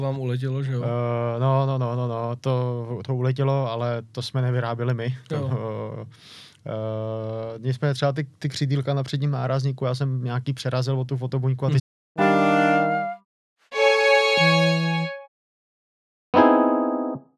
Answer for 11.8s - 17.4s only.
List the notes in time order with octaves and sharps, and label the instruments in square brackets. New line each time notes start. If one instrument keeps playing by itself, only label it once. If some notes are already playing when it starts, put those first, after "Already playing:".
[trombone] D#3 [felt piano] G3 [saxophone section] D4 [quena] F5
[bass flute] A4 [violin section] C#5 G#5
[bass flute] E3
[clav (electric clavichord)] B3 C4 D#4 E4 G#4